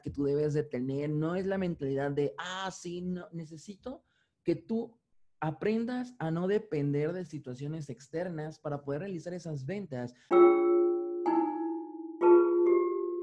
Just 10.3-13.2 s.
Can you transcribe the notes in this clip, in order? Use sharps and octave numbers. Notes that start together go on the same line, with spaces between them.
D4 F4 G#4 C#5 G5 E6
D#4 E4 G#5
F4 G#4 B4 A5
F#4 G4